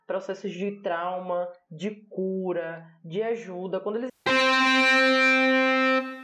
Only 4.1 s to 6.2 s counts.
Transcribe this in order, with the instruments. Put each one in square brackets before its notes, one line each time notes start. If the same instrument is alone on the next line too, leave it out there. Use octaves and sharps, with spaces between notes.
[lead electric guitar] C4 C5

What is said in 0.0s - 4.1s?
processos de trauma, de cura, de ajuda, quando eles